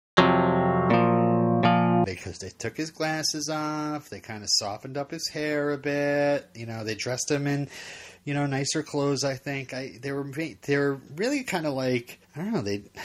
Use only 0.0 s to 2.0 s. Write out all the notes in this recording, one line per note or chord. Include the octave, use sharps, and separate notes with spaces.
F2 C3 F3 F#3
A#2 F3
A#2 F3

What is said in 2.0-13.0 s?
They because they took his glasses off, they kind of softened up his hair a bit. You know, they dressed him in, you know, nicer clothes. I think I they were they were really kind of like I don't know. They